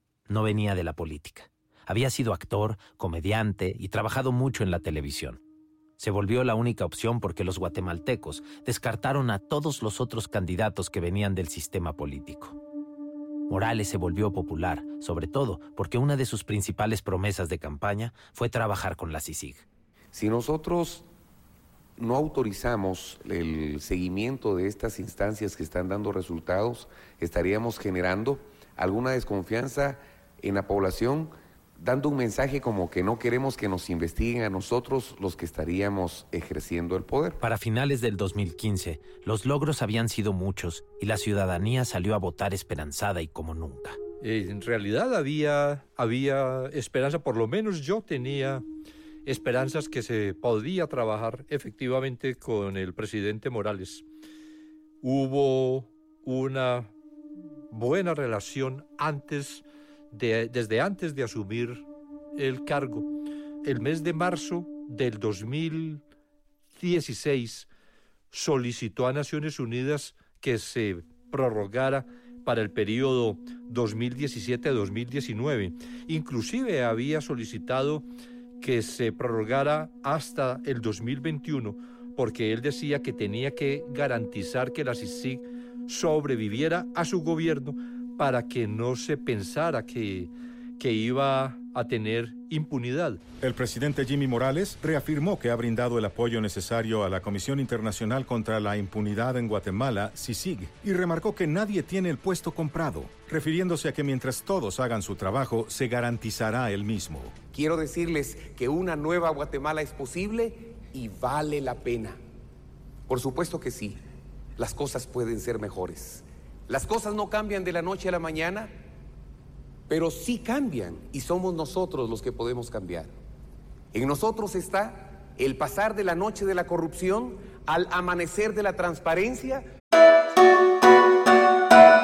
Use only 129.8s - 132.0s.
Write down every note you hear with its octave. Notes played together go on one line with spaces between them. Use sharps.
E4 B4 D5
F#4 D5
F#4 B4 D5
F#4 D5 F#5
E4 B4 D5 F#5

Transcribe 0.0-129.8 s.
no venía de la política. Había sido actor, comediante y trabajado mucho en la televisión. Se volvió la única opción porque los guatemaltecos descartaron a todos los otros candidatos que venían del sistema político. Morales se volvió popular, sobre todo porque una de sus principales promesas de campaña fue trabajar con la CICIG. Si nosotros no autorizamos el seguimiento de estas instancias que están dando resultados, estaríamos generando alguna desconfianza en la población dando un mensaje como que no queremos que nos investiguen a nosotros los que estaríamos ejerciendo el poder. Para finales del 2015, los logros habían sido muchos y la ciudadanía salió a votar esperanzada y como nunca. En realidad había, había esperanza, por lo menos yo tenía esperanzas que se podía trabajar efectivamente con el presidente Morales. Hubo una buena relación antes desde antes de asumir el cargo. El mes de marzo del 2016 solicitó a Naciones Unidas que se prorrogara para el periodo 2017-2019. Inclusive había solicitado que se prorrogara hasta el 2021 porque él decía que tenía que garantizar que la CICIG sobreviviera a su gobierno para que no se pensara que, que iba a tener impunidad. El presidente Jimmy Morales reafirmó que ha brindado el apoyo necesario a la Comisión Internacional contra la Impunidad en Guatemala, CICIG, y remarcó que nadie tiene el puesto comprado, refiriéndose a que mientras todos hagan su trabajo, se garantizará el mismo. Quiero decirles que una nueva Guatemala es posible y vale la pena. Por supuesto que sí, las cosas pueden ser mejores. Las cosas no cambian de la noche a la mañana, pero sí cambian y somos nosotros los que podemos cambiar. En nosotros está el pasar de la noche de la corrupción al amanecer de la transparencia,